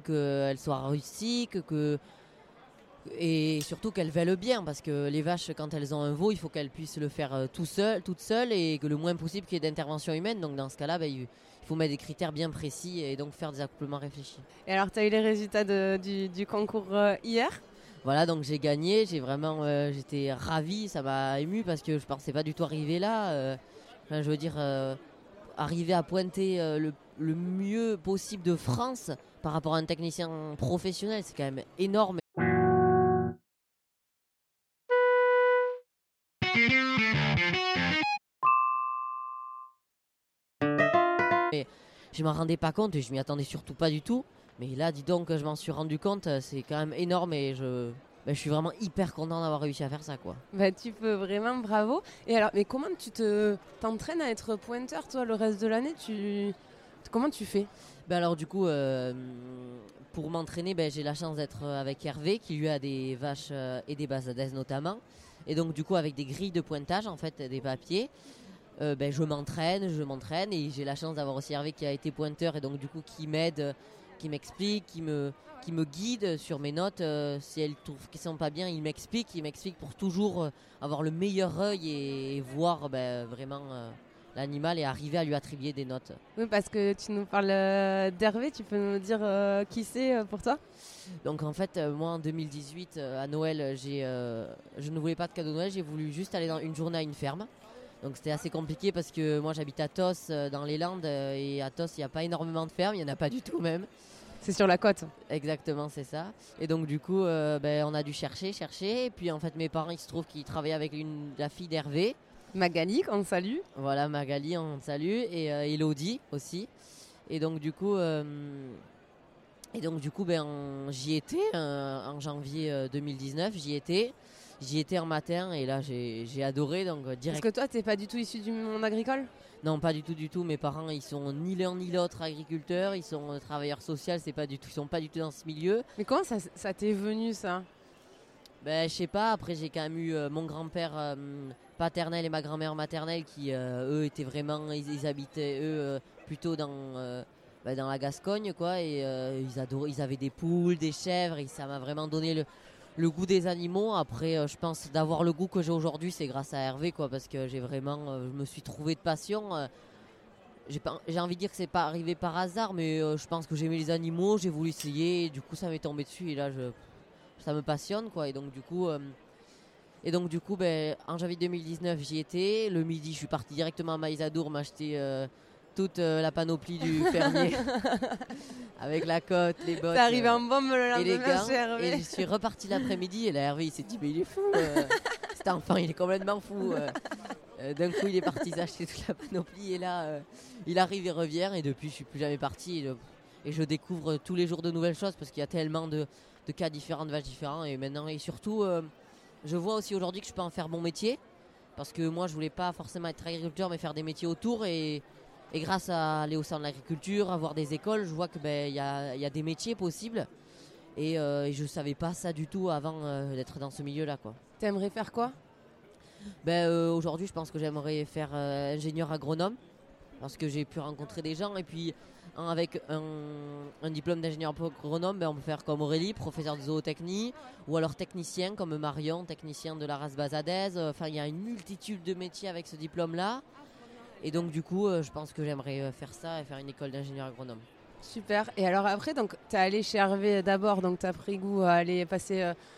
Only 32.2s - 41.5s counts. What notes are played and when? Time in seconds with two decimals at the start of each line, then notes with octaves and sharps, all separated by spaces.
32.37 F#2 A#2 E3 F#4
34.91 B4
36.43 F#4
36.55 A#3
36.69 C4
36.98 A3
37.14 D2
37.37 F3
37.54 F#4
37.76 F2
37.91 D#4
38.03 G#5
38.43 C6 D6 E7
40.61 D3
40.78 D#5 E5
40.93 F4
41.19 B4
41.31 F4